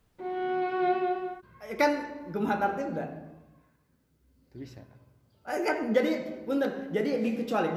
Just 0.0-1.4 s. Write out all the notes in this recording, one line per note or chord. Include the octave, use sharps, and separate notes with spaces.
F#4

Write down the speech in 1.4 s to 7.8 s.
Eh, kan gemah tartib dah. itu bisa Eh, kan jadi punten jadi dikecuali.